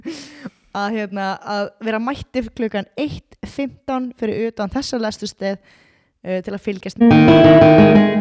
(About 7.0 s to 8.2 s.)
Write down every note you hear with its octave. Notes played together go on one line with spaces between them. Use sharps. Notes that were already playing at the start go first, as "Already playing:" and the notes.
Already playing: A#3
D#3
E4
D#3
D#3
G#3
G#3